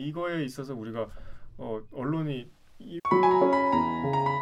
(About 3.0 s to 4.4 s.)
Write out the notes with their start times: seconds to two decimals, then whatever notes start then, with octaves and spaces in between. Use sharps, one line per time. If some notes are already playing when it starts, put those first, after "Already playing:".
3.05 C#6
3.11 F#3 B5
3.23 G#5
3.31 A#5
3.41 C#4
3.53 B5
3.72 E2 A#5
4.03 C#3
4.13 A#5
4.26 B5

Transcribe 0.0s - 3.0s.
이거에 있어서 우리가 어, 언론이 이